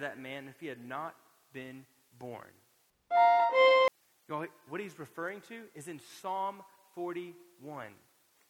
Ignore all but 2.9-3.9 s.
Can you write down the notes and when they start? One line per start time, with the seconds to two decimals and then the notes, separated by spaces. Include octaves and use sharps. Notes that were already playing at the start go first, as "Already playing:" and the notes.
3.12 F5 A#5
3.52 C5 C6